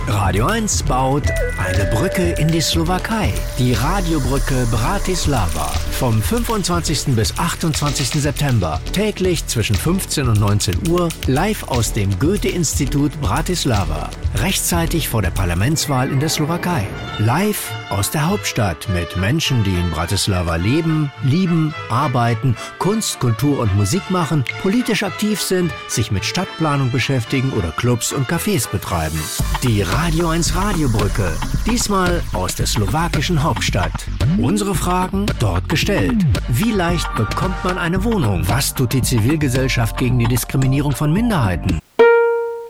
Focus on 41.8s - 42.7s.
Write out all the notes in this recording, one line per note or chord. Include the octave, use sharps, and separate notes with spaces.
A#4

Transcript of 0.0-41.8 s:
Radio 1 baut eine Brücke in die Slowakei. Die Radiobrücke Bratislava. Vom 25. bis 28. September. Täglich zwischen 15 und 19 Uhr. Live aus dem Goethe-Institut Bratislava. Rechtzeitig vor der Parlamentswahl in der Slowakei. Live aus der Hauptstadt mit Menschen, die in Bratislava leben, lieben, arbeiten, Kunst, Kultur und Musik machen, politisch aktiv sind, sich mit Stadtplanung beschäftigen oder Clubs und Cafés betreiben. Die 1 Radiobrücke. Diesmal aus der slowakischen Hauptstadt. Unsere Fragen dort gestellt. Wie leicht bekommt man eine Wohnung? Was tut die Zivilgesellschaft gegen die Diskriminierung von Minderheiten?